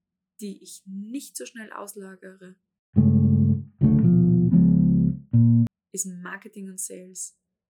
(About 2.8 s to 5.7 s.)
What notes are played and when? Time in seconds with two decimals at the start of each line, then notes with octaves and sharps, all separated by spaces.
2.96 G2 C#3 G#3 A3
3.81 C#2 F#2 D3 A3
4.00 D#1 B2 F3
4.51 C#2 F3 G#3 B3
5.33 A#2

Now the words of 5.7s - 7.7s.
ist Marketing und Sales.